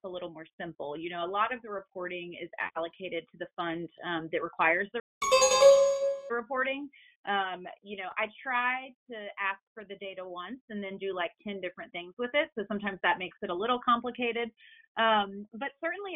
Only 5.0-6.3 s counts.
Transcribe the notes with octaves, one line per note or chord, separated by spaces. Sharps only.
C#6
C5
G#5
C5
C#5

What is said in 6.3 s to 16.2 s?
reporting. Um, you know, I try to ask for the data once and then do like 10 different things with it. So sometimes that makes it a little complicated. Um, but certainly